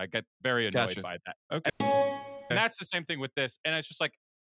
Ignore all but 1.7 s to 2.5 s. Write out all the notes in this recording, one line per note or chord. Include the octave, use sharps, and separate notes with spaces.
C#4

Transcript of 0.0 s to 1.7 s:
I get very annoyed Gotcha. by that, Okay.